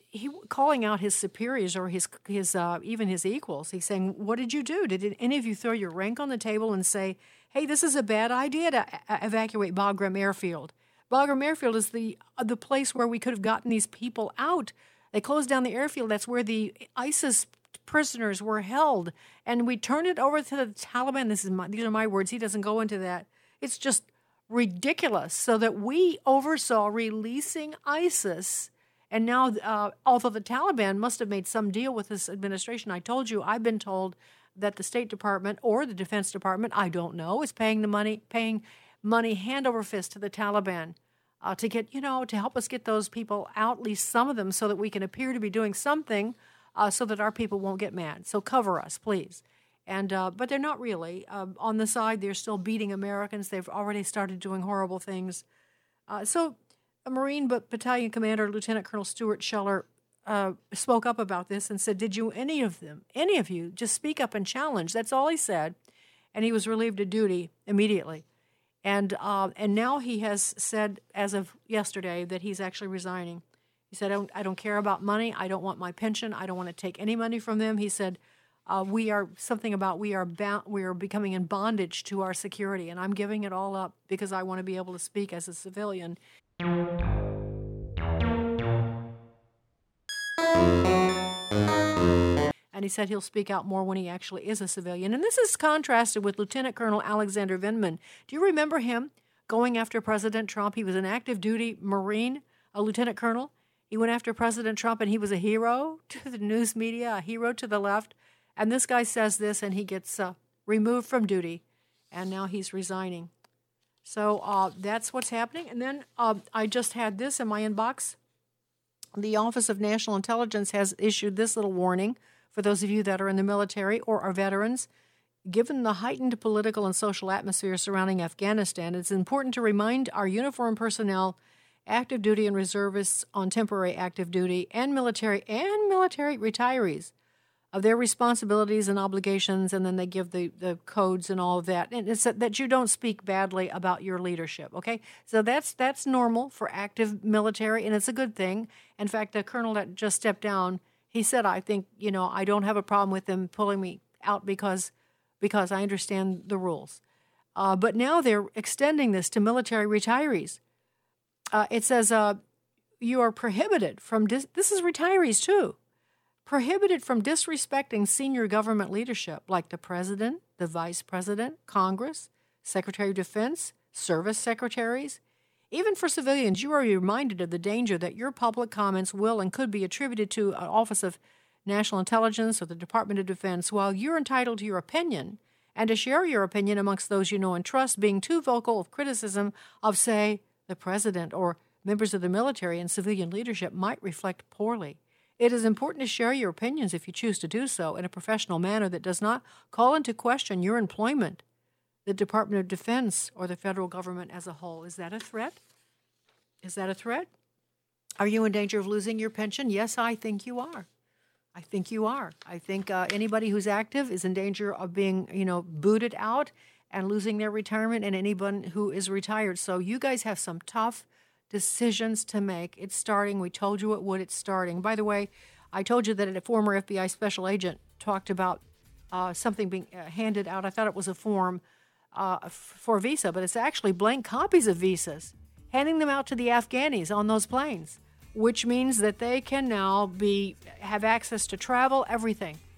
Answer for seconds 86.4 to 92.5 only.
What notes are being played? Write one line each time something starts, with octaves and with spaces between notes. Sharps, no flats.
F3
G#1
E2
A#3
A#2
G#6
E4
F2
F#3
A6
G#2
D#4
F2
D3